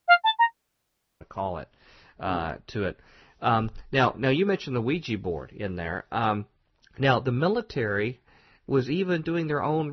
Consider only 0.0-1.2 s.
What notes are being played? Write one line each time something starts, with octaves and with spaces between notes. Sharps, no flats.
F5
A5
A#5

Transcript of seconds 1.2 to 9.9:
to call it, uh, to it. Um, now, now you mentioned the Ouija board in there. Um, now, the military was even doing their own